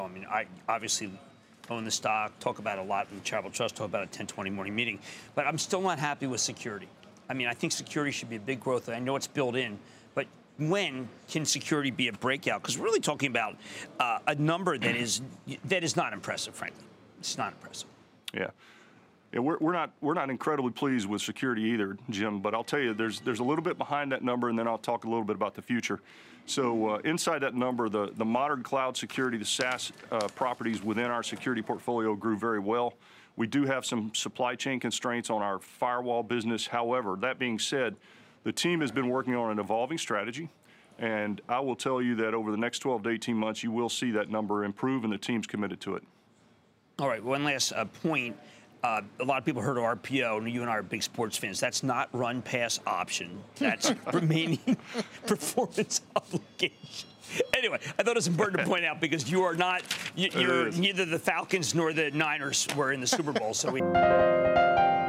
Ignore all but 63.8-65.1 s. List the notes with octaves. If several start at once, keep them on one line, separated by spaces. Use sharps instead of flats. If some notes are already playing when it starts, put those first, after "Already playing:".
Already playing: G2 F3 C4 F4 C5
F5
D#5
C5
D#5
D#5
F5
G5